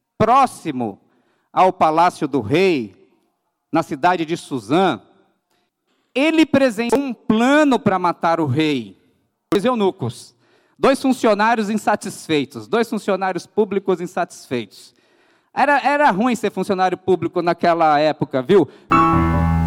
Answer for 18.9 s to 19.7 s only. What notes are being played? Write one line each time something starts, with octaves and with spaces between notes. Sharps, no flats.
E3 C#6 E6
E2
E2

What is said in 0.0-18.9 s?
próximo ao palácio do rei, na cidade de Suzã, ele presenciou um plano para matar o rei. Dois eunucos, dois funcionários insatisfeitos, dois funcionários públicos insatisfeitos. Era, era ruim ser funcionário público naquela época, viu?